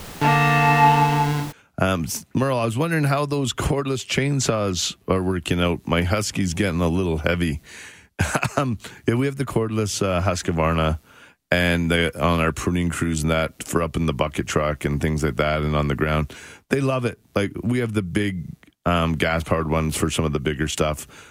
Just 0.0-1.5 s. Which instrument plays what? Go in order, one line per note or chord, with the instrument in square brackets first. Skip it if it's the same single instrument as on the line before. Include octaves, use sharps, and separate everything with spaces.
[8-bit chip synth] D3 [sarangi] A#3 [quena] A5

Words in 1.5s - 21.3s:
Um, Merle, I was wondering how those cordless chainsaws are working out. My Husky's getting a little heavy. um, yeah, we have the cordless uh, Husqvarna and the, on our pruning crews and that for up in the bucket truck and things like that and on the ground. They love it. Like we have the big um, gas powered ones for some of the bigger stuff,